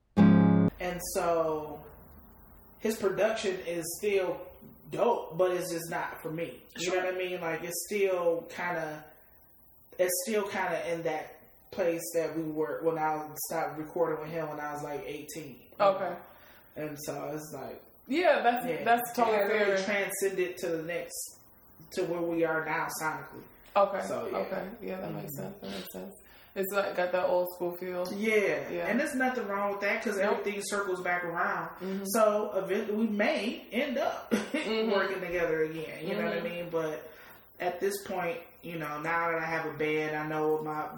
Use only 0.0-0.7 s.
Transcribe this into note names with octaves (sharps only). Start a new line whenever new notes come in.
G#2 F3 G#3 C#4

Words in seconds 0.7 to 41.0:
And so his production is still dope, but it's just not for me. You know what I mean? Like it's still kind of, it's still kind of in that place that we were when I stopped recording with him when I was like eighteen. Okay. know? And so it's like, Yeah, that's yeah, that's totally it fair. really transcended to the next, to where we are now sonically. okay. So, yeah. Okay. Yeah, that makes Mhm. sense. That makes sense. It's like got that old school feel. Yeah, Yeah. and there's nothing wrong with that because everything circles back around. Mhm. So eventually, we may end up Mhm. working together again. You know what I Mhm. mean? But at this point, you know, now that I have a band, I know what my